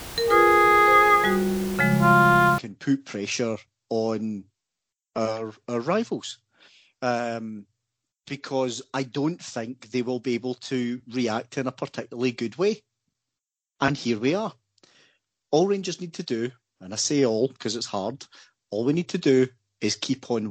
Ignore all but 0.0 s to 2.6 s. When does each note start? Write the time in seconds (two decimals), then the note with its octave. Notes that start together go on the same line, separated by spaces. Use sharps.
0.18 A#4
0.30 F4 G#4 A#4 B4
0.87 C5
1.24 G3 F#4
1.79 C#3 F3 G#3
2.02 F4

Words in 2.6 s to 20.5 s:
can put pressure on our, our rivals. Um, because I don't think they will be able to react in a particularly good way. And here we are. All Rangers need to do, and I say all because it's hard, all we need to do is keep on